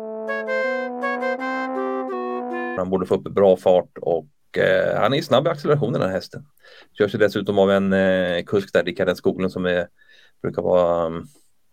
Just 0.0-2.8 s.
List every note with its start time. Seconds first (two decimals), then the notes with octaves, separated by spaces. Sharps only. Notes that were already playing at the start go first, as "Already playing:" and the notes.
Already playing: A3
0.27 C#5
0.46 C5
0.64 B3
1.01 C#5
1.20 C5
1.38 C4 C5
1.75 G4
2.07 G4
2.12 B3 F#4
2.50 F4